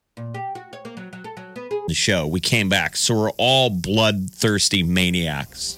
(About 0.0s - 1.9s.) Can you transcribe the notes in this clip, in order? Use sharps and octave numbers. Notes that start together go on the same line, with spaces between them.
A#2
G4
F#4
C#5
A#3
F#3
F#3
A4
F#3
B3
G#4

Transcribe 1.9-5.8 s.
the show. We came back. So we're all bloodthirsty maniacs.